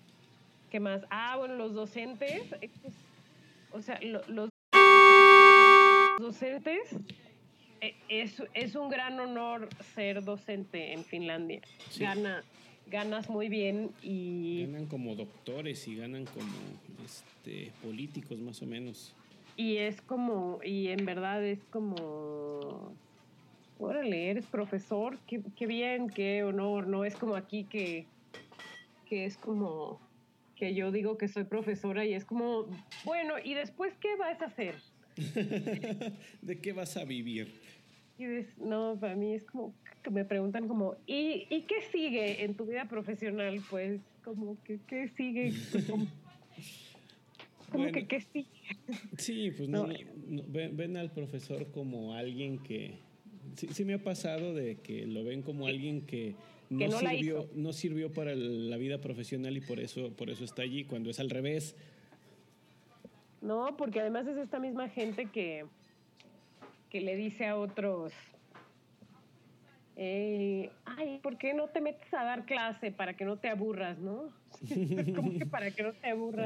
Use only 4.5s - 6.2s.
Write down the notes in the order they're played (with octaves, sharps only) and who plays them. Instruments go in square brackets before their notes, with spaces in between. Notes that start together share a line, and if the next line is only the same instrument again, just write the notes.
[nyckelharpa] G4 C#6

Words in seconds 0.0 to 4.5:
¿Qué más? Ah, bueno, los docentes, eh, pues, o sea, los